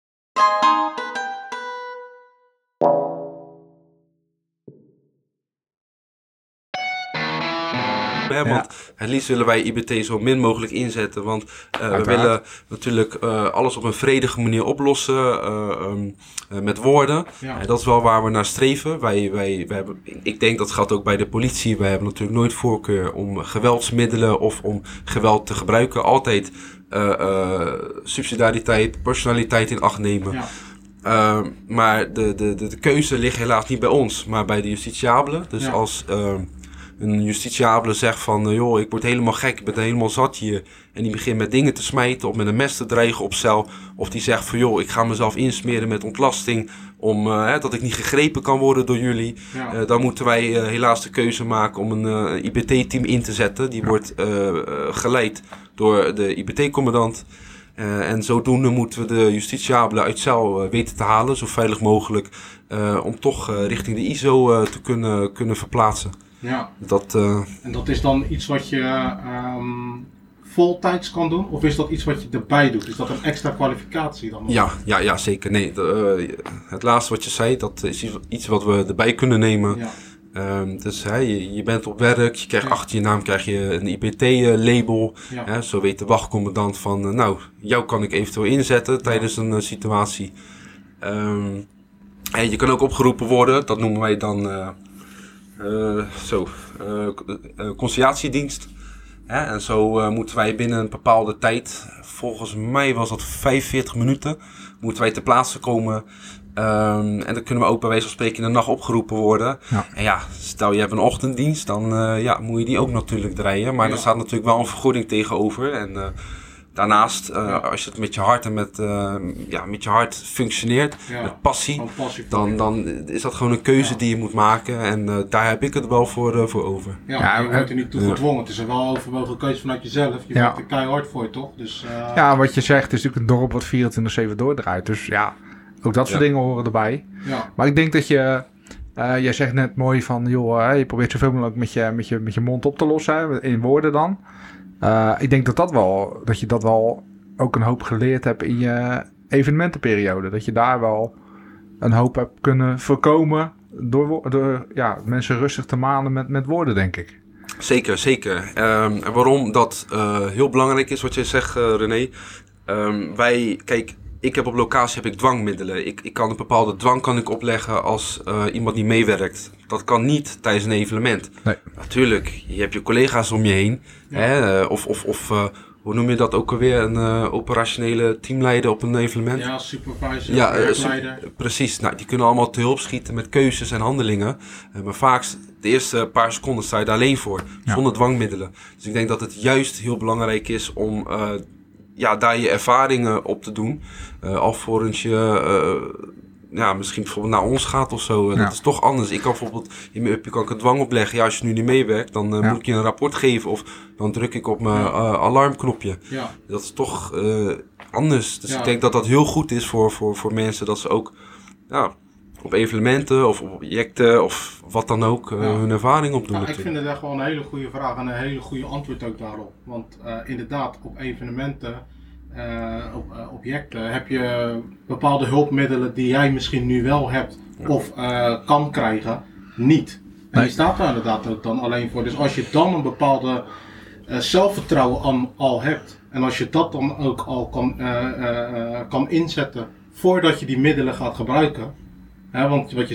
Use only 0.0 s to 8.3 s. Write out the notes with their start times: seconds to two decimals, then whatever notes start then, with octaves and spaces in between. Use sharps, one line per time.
0.36 C5 D#5 G#5 C6
0.62 D#4 G#5 C6 D#6
0.98 B4
1.15 G5
1.52 B4
2.81 E2 C#3
6.75 F#5
7.15 D#2
7.41 E3
7.74 G#2 B2
8.14 D#2 A3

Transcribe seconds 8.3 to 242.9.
hè? Ja. Want het liefst willen wij IBT zo min mogelijk inzetten. Want eh, we willen natuurlijk eh, alles op een vredige manier oplossen eh, ehm, eh, met woorden. ja. En dat is wel waar we naar streven. Wij, wij, wij hebben, ik denk dat geldt ook bij de politie. Wij hebben natuurlijk nooit voorkeur om geweldsmiddelen of om geweld te gebruiken. Altijd eh, eh, subsidiariteit, personaliteit in acht nemen. Ja. Ehm, maar de, de, de, de keuze ligt helaas niet bij ons, maar bij de justitiabelen. Dus Ja. als ehm, een justitiabele zegt van, eh, joh, ik word helemaal gek, ik ben helemaal zat hier. En die begint met dingen te smijten of met een mes te dreigen op cel. Of die zegt van, joh, ik ga mezelf insmeren met ontlasting, om, eh, hè, dat ik niet gegrepen kan worden door jullie. Ja. Eh, dan moeten wij helaas de keuze maken om een IBT-team in te zetten. Die wordt geleid door de IBT-commandant. Eh, en zodoende moeten we de justitiabelen uit cel eh, weten te halen, zo veilig mogelijk. eh, om toch richting de ISO te kunnen, kunnen verplaatsen. ja. Dat, En dat is dan iets wat je ehm voltijds kan doen? Of is dat iets wat je erbij doet? Is dat een extra kwalificatie dan? ja, ja, ja, zeker. Nee, de, het laatste wat je zei, dat is iets- iets wat we erbij kunnen nemen. Ja. Ehm, dus hè, je, je bent op werk, je krijgt Ja. achter je naam krijg je een IBT-label. Ja. Hè, zo weet de wachtcommandant van, eh, nou, jou kan ik eventueel inzetten tijdens een eh, situatie. Ehm, en je kan ook opgeroepen worden, dat noemen wij dan eh, eh, zo, eh, eh, conciliatiedienst. Hè, en zo eh, moeten wij binnen een bepaalde tijd, volgens mij was dat 45 minuten, moeten wij ter plaatse komen. Ehm, en dan kunnen we ook bij wijze van spreken in de nacht opgeroepen worden. Ja. En ja, stel je hebt een ochtenddienst, dan eh, ja, moet je die ook natuurlijk draaien. Maar Ja. er staat natuurlijk wel een vergoeding tegenover. En eh, daarnaast, eh, als je het met je hart en met, eh, ja, met je hart functioneert, Ja. met passie, dan, je. dan is dat gewoon een keuze Ja. die je moet maken. En eh, daar heb ik het wel voor, eh, voor over. Ja, Ja, je wordt er niet toe Ja. gedwongen. Het is een wel overwogen keuze vanuit jezelf. Je Ja. werkt er keihard voor, toch? Dus, eh, Ja, wat je zegt, het is natuurlijk een dorp wat 24-7 doordraait. Dus ja, ook dat soort Ja. dingen horen erbij. ja. Maar ik denk dat je... eh, jij zegt net mooi van, joh, je probeert zoveel mogelijk met je, met je, met je mond op te lossen, in woorden dan. Eh, ik denk dat, dat, wel, dat je dat wel ook een hoop geleerd hebt in je evenementenperiode. Dat je daar wel een hoop hebt kunnen voorkomen door, door ja, mensen rustig te manen met, met woorden, denk ik. Zeker, zeker. En waarom dat eh, heel belangrijk is, wat jij zegt, eh, René. Ehm, wij, kijk, ik heb op locatie heb ik dwangmiddelen. Ik, ik kan een bepaalde dwang kan ik opleggen als iemand niet meewerkt. Dat kan niet tijdens een evenement. Nee. Natuurlijk, je hebt je collega's om je heen. Ja. Hè, eh, of, of, of eh, hoe noem je dat ook alweer? Een eh, operationele teamleider op een evenement. ja, supervisor, Ja, su- precies. Nou, die kunnen allemaal te hulp schieten met keuzes en handelingen. Maar vaak, de eerste paar seconden sta je daar alleen voor, Ja. zonder dwangmiddelen. Dus ik denk dat het juist heel belangrijk is om eh, ja, daar je ervaringen op te doen. Eh alvorens je eh, ja, misschien bijvoorbeeld naar ons gaat of zo. Eh, Ja. Dat is toch anders. Ik kan bijvoorbeeld in mijn uppie kan ik een dwang opleggen. Ja, als je nu niet meewerkt, dan eh, Ja. moet ik je een rapport geven. Of dan druk ik op mijn Ja. eh, alarmknopje. Ja, Dat is toch anders. Dus Ja. ik denk dat dat heel goed is voor, voor, voor mensen. Dat ze ook ja, op evenementen of op objecten of wat dan ook Ja. hun ervaring opdoen. Nou, ik natuurlijk. vind het echt wel een hele goede vraag en een hele goede antwoord ook daarop. Want inderdaad, op evenementen, objecten, heb je bepaalde hulpmiddelen die jij misschien nu wel hebt of eh, kan krijgen, niet. En die staat daar inderdaad ook dan alleen voor. Dus als je dan een bepaalde eh, zelfvertrouwen al hebt en als je dat dan ook al kan, eh, eh, eh, kan inzetten voordat je die middelen gaat gebruiken, Hè, want wat je